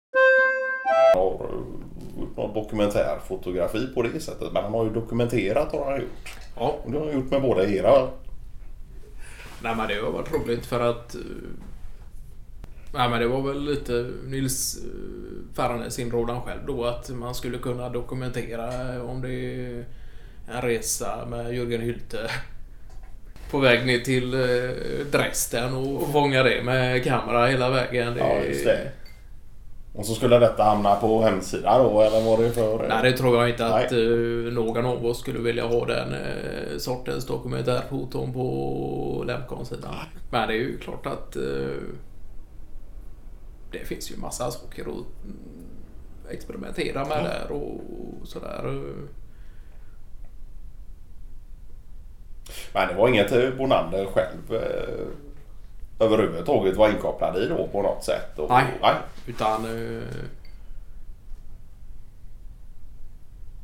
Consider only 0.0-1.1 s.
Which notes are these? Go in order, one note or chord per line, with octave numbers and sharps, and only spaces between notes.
C5
G5
E5